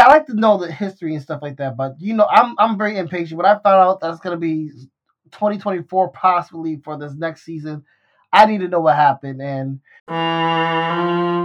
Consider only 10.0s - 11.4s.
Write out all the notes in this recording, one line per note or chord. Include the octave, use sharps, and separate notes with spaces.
E3
F3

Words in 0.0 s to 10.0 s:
I like to know the history and stuff like that. But you know, I'm I'm very impatient. When I found out that's gonna be 2024 possibly for this next season, I need to know what happened. And